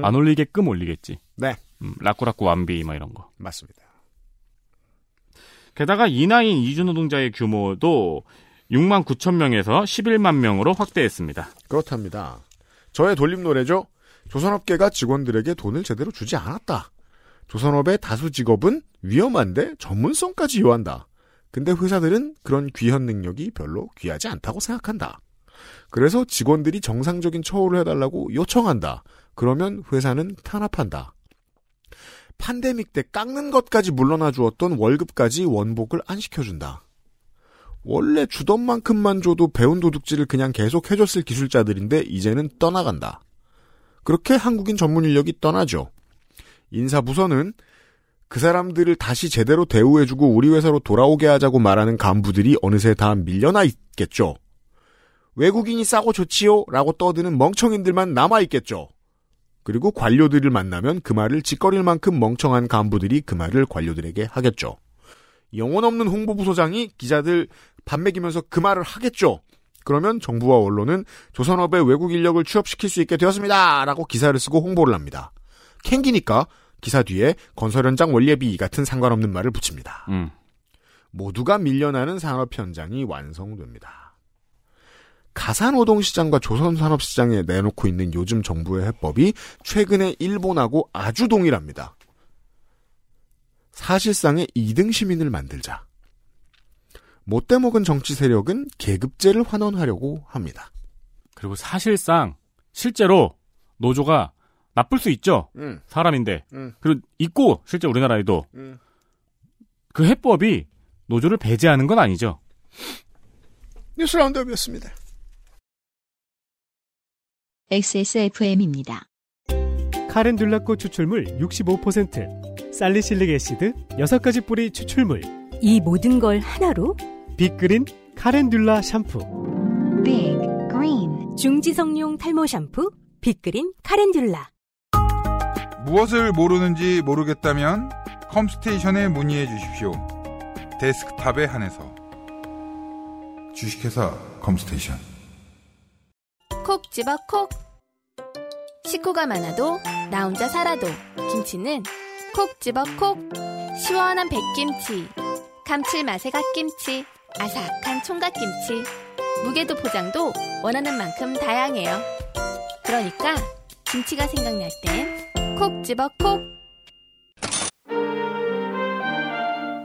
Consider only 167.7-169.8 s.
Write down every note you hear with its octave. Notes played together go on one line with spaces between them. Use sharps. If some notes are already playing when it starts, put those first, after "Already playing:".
D3 G#3 D4 A#4
G3 C4
C5
D#3 A#3 D4 G5
F5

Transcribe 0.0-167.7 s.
안 올리게끔 올리겠지. 네. 음, 라꾸라꾸 완비 막 이런 거. 맞습니다. 게다가 이나인 이주노동자의 규모도 6만 9천 명에서 11만 명으로 확대했습니다. 그렇답니다. 저의 돌림 노래죠. 조선업계가 직원들에게 돈을 제대로 주지 않았다. 조선업의 다수 직업은 위험한데 전문성까지 요한다. 근데 회사들은 그런 귀한 능력이 별로 귀하지 않다고 생각한다. 그래서 직원들이 정상적인 처우를 해달라고 요청한다. 그러면 회사는 탄압한다. 판데믹 때 깎는 것까지 물러나 주었던 월급까지 원복을 안 시켜준다. 원래 주던 만큼만 줘도 배운 도둑질을 그냥 계속 해줬을 기술자들인데 이제는 떠나간다. 그렇게 한국인 전문 인력이 떠나죠. 인사부서는 그 사람들을 다시 제대로 대우해주고 우리 회사로 돌아오게 하자고 말하는 간부들이 어느새 다 밀려나 있겠죠. 외국인이 싸고 좋지요? 라고 떠드는 멍청인들만 남아있겠죠. 그리고 관료들을 만나면 그 말을 짓거릴 만큼 멍청한 간부들이 그 말을 관료들에게 하겠죠. 영혼 없는 홍보부소장이 기자들 밥 먹이면서 그 말을 하겠죠. 그러면 정부와 언론은 조선업의 외국 인력을 취업시킬 수 있게 되었습니다. 라고 기사를 쓰고 홍보를 합니다. 캥기니까 기사 뒤에 건설 현장 원예비 같은 상관없는 말을 붙입니다. 음. 모두가 밀려나는 산업 현장이 완성됩니다. 가사노동 시장과 조선 산업 시장에 내놓고 있는 요즘 정부의 해법이 최근에 일본하고 아주 동일합니다. 사실상의 2등 시민을 만들자. 못돼 먹은 정치 세력은 계급제를 환원하려고 합니다. 그리고 사실상 실제로 노조가 나쁠 수 있죠. 음. 사람인데. 음. 그리고 있고 실제 우리나라에도 음. 그 해법이 노조를 배제하는 건 아니죠. 뉴스 라운드업이었습니다. XSFM입니다. 카렌듈라꽃 추출물 65%, 살리실릭 애시드 6가지 뿌리 추출물, 이 모든 걸 하나로 빅그린 카렌듈라 샴푸. 빅 그린 중지성용 탈모 샴푸 빅그린 카렌듈라 무엇을 모르는지 모르겠다면 컴스테이션에 문의해 주십시오. 데스크탑에 한해서 주식회사 컴스테이션 콕 집어 콕. 식구가 많아도 나 혼자 살아도 김치는 콕 집어 콕. 시원한 백김치, 감칠맛의 갓김치, 아삭한 총각김치. 무게도 포장도 원하는 만큼 다양해요. 그러니까 김치가 생각날 땐 콕 집어 콕.